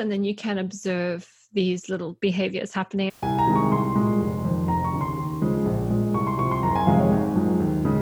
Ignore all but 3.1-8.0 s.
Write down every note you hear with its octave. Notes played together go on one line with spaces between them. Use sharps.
C2 G#5
A#5
C3 D#3 G#3
C#6
C2 C6
A#2 G#3
F1
F2 D#3
F1 A#5
C#6
D#2 C#3
C6
D#2
C#3 F3 G#3
A#1
A#2 G#3
C2 C#6
C6
C3 F3 C#6
C6
F#1 A#5
G#5
F2 C3 D#3 G#3 F5
C#5
G#1
F#2 F3 G#3
D#2
C#3 G#3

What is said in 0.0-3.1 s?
and then you can observe these little behaviors happening.